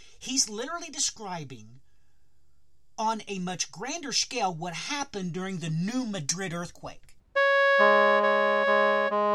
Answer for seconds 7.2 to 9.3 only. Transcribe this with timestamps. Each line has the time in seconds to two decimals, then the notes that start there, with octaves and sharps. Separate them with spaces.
7.36 C#5
7.79 G#3
8.23 C#5
8.67 G#3
9.11 G#3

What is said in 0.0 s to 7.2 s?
He's literally describing on a much grander scale what happened during the New Madrid earthquake.